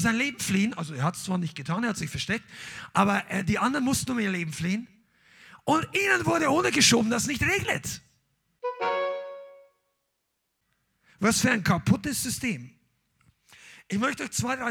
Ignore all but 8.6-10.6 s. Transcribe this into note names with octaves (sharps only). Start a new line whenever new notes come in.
B4
F#4 A#4 C#5